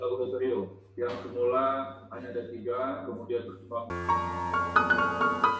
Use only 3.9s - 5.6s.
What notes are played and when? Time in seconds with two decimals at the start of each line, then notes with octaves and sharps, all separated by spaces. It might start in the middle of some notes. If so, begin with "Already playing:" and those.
Already playing: F2 F3 C#6 F6
4.09 A#5 C#6
4.53 C#6 F6
4.76 D#6 F#6
4.90 F#6
4.98 C#6 F6
5.21 C#6 F6
5.44 B5 D#6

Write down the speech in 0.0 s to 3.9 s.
laboratorium yang semula hanya ada tiga, kemudian berkembang